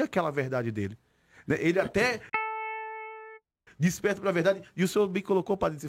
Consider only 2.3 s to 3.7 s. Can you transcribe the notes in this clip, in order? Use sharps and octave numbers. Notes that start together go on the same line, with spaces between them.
A4